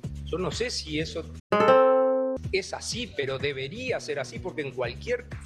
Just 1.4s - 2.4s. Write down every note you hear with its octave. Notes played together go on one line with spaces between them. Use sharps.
G#3
A4
C4